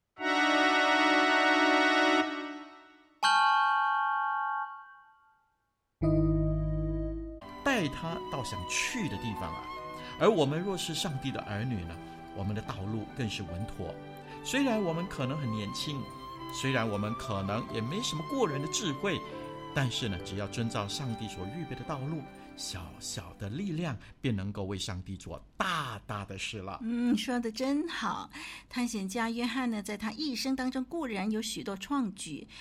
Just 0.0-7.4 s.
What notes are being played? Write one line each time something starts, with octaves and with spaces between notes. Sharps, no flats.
D4 D#4 F#4 E5 F#5 A#5
G#5 A5 C#6 F6 G6 F#7
G#1 D#3 E4 D#5